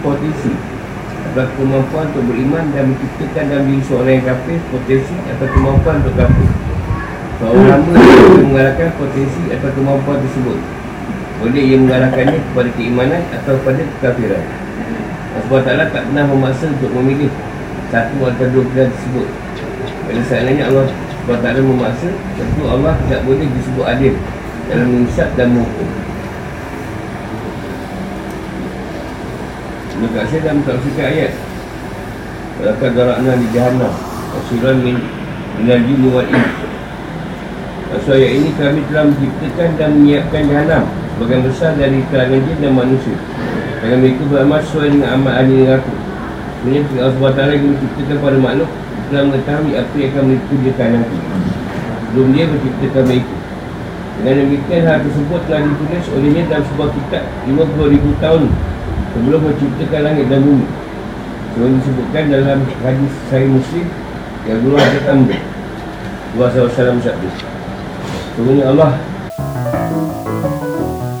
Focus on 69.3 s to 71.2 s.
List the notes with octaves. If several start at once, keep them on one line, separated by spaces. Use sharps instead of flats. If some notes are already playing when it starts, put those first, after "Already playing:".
Already playing: E5
C#2
B2
D5
A1 E5
G#2 E3
A1
A2 E3
D2 C#5
D3 B4
E4
E1 F#4
B2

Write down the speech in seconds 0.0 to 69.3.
potensi atau kemampuan untuk beriman dan menciptakan dalam diri seorang yang kafir potensi atau kemampuan untuk kafir. Seorang hamba yang mengarahkan potensi atau kemampuan tersebut. Boleh ia mengarahkannya kepada keimanan atau kepada kekafiran. Allah SWT tak pernah memaksa untuk memilih satu atau dua pilihan tersebut. Pada seandainya Allah SWT memaksa tentu Allah tidak boleh disebut adil dalam mengisap dan menghukum Dekat saya dalam tafsirkan ayat. Walakad darakna di jahannam. Rasulan min Minal jini wal in Maksud ayat ini kami telah menciptakan dan menyiapkan jahannam. Sebagian besar dari kalangan jin dan manusia. Dengan mereka beramal sesuai dengan amal ahli neraka. Sebenarnya Allah SWT yang menciptakan pada makhluk Telah mengetahui apa yang akan mereka dia nanti. Sebelum dia menciptakan mereka. Dengan demikian hal tersebut telah ditulis olehnya dalam sebuah kitab 50,000 tahun sebelum menciptakan langit dan bumi. Sebelum disebutkan dalam hadis Sahih Muslim yang dulu ada tambah Allah SAW bersabda sebenarnya Allah